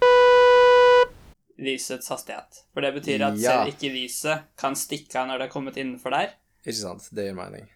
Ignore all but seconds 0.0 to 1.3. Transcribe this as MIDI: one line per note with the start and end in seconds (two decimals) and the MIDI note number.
0.02 1.03 71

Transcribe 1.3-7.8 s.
lysets hastighet. For det betyr at Ja. selv ikke lyset kan stikke av når det er kommet innenfor der. Ikke sant? Det gir mening.